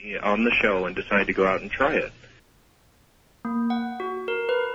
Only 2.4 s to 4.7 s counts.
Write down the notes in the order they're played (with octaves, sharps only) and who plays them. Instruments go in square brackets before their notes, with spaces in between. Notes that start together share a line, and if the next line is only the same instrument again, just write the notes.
[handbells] A#3
F#5
F#4
A#4
B4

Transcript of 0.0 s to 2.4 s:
on the show and decided to go out and try it.